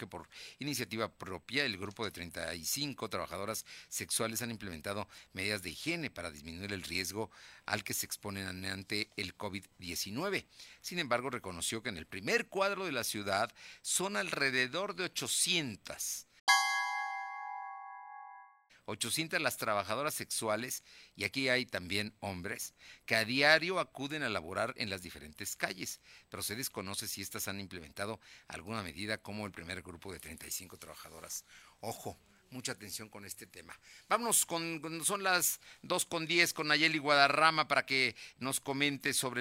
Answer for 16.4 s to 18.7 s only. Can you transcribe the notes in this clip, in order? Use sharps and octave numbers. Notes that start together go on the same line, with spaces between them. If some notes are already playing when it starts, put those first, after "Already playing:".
G5 G#5 B5 C#6 G#6 C7